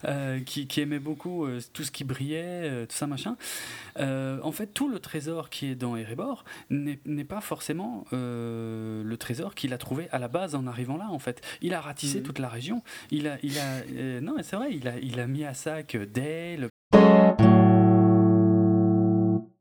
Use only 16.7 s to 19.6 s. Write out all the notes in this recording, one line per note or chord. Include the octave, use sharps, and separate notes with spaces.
F#3 G#3 C#4 G#4 A4 D#5
A2 F#3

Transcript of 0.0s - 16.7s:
qui, qui, aimait beaucoup tout ce qui brillait, tout ça machin. en fait, tout le trésor qui est dans Erebor n'est pas forcément le trésor qu'il a trouvé à la base en arrivant là. En fait, il a ratissé mhm. toute la région. Il a, il a, non, c'est vrai, il a, il a mis à sac Dale,